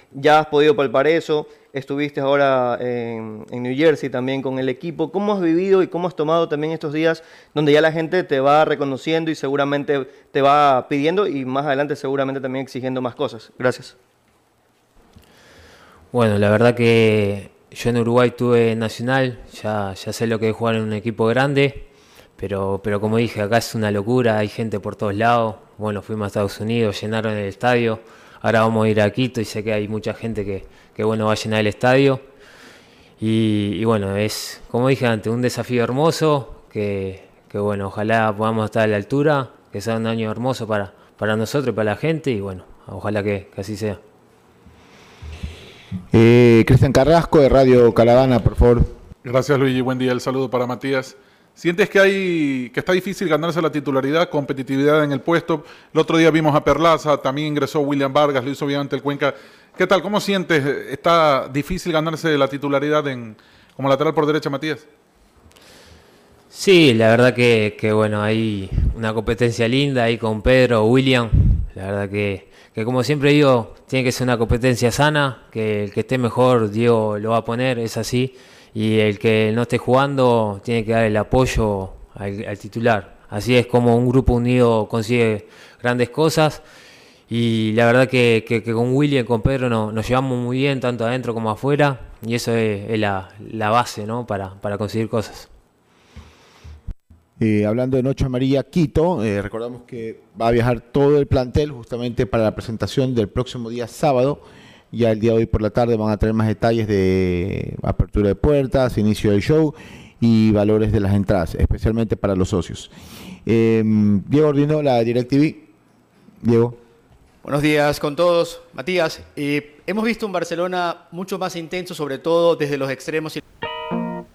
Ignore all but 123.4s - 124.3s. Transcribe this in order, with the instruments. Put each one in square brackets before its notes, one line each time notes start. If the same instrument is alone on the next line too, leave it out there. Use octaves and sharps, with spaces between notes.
[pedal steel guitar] A#4 D#5 B5
[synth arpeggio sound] F3 A#3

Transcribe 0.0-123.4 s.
Ya has podido palpar eso, estuviste ahora en, en, New Jersey también con el equipo. ¿Cómo has vivido y cómo has tomado también estos días donde ya la gente te va reconociendo y seguramente te va pidiendo y más adelante seguramente también exigiendo más cosas? Gracias. Bueno, la verdad que yo en Uruguay tuve Nacional, ya, ya sé lo que es jugar en un equipo grande, pero, pero como dije, acá es una locura, hay gente por todos lados. Bueno, fuimos a Estados Unidos, llenaron el estadio, ahora vamos a ir a Quito y sé que hay mucha gente que, que bueno, va a llenar el estadio. Y, y, bueno, es, como dije antes, un desafío hermoso, que, que bueno, ojalá podamos estar a la altura, que sea un año hermoso para, para nosotros y para la gente, y bueno, ojalá que, que así sea. Eh, Cristian Carrasco de Radio Caravana, por favor. Gracias Luigi, buen día, el saludo para Matías. ¿Sientes que hay que está difícil ganarse la titularidad, competitividad en el puesto? El otro día vimos a Perlaza, también ingresó William Vargas, lo hizo bien ante el Cuenca. ¿Qué tal? ¿Cómo sientes? ¿Está difícil ganarse la titularidad en, como lateral por derecha, Matías? Sí, la verdad que, que bueno, hay una competencia linda ahí con Pedro, William. La verdad que, que como siempre digo, tiene que ser una competencia sana, que el que esté mejor, Diego lo va a poner, es así y el que no esté jugando tiene que dar el apoyo al, titular. Así es como un grupo unido consigue grandes cosas y la verdad que, con William con Pedro no, nos llevamos muy bien, tanto adentro como afuera, y eso es, la, base para conseguir cosas. Eh, hablando de Noche Amarilla Quito, eh, recordamos que va a viajar todo el plantel justamente para la presentación del próximo día sábado ya el día de hoy por la tarde van a tener más detalles de apertura de puertas, inicio del show y valores de las entradas, especialmente para los socios. Eh, Diego Ordino, la DirecTV. Diego. Buenos días con todos. Matías, eh, hemos visto un Barcelona mucho más intenso, sobre todo desde los extremos y